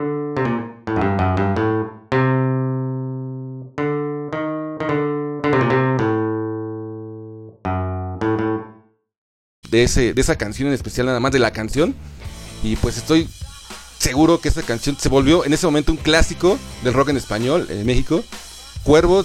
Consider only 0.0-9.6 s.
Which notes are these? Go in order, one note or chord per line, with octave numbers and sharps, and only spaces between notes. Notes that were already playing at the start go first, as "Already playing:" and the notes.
Already playing: D3
C3
A#2
A2
F#2
G2
F#2
G2
A2
C3
D3
D#3
D#3
D3
D3
C3
A#2
C3
A2
F#2
A2
A2